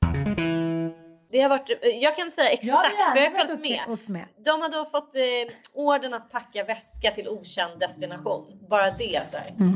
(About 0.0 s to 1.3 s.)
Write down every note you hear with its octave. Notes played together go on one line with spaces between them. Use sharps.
E2
C#3
G#3
E3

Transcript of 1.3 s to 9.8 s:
Det har varit, jag kan säga exakt, Ja, för jag har följt med. med. De har då fått eh, orden att packa väska till okänd destination. Bara det så här, Mm.